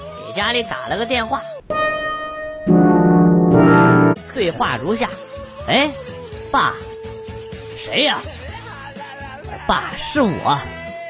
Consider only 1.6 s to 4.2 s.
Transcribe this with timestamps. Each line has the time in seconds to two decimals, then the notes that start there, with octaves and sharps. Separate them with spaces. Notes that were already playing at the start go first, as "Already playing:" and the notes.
1.70 D#5
2.67 D#3 F3 G#3 D4 F#4
3.50 B2 D4 E4 G4 A4 A#4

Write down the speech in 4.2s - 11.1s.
对话如下：哎，爸，谁呀？爸，是我。